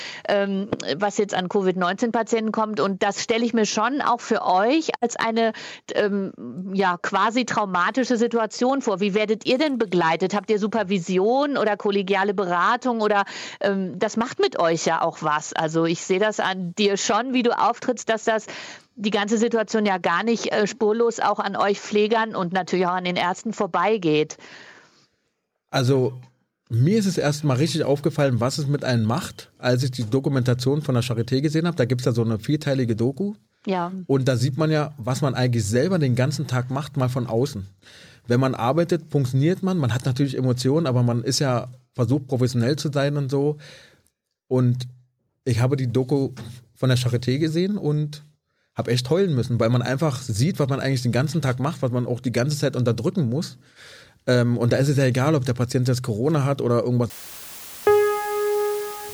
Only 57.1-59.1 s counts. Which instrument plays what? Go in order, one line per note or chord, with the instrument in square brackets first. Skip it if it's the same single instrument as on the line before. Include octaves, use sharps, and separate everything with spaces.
[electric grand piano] G#4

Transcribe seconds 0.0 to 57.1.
ähm, was jetzt an Covid-19-Patienten kommt. Und das stelle ich mir schon auch für euch als eine ähm, ja quasi traumatische Situation vor. Wie werdet ihr denn begleitet? Habt ihr Supervision oder kollegiale Beratung oder ähm, das macht mit euch ja auch was. Also ich sehe das an dir schon, wie du auftrittst, dass das die ganze Situation ja gar nicht äh, spurlos auch an euch Pflegern und natürlich auch an den Ärzten vorbeigeht. Also mir ist es erstmal richtig aufgefallen, was es mit einem macht, als ich die Dokumentation von der Charité gesehen habe. Da gibt es ja so eine vierteilige Doku. Ja. Und da sieht man ja, was man eigentlich selber den ganzen Tag macht, mal von außen. Wenn man arbeitet, funktioniert man. Man hat natürlich Emotionen, aber man ist ja versucht, professionell zu sein und so. Und ich habe die Doku von der Charité gesehen und habe echt heulen müssen, weil man einfach sieht, was man eigentlich den ganzen Tag macht, was man auch die ganze Zeit unterdrücken muss. Ähm, und da ist es ja egal, ob der Patient jetzt Corona hat oder irgendwas